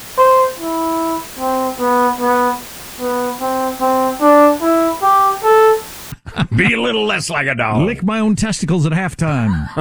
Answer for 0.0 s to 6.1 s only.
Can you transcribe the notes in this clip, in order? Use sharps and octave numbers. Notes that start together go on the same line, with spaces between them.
C5
E4
C4
B3
B3
B3
C4
C4
D4
E4
G4
A4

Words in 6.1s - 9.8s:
Be a little less like a dog. Lick my own testicles at halftime.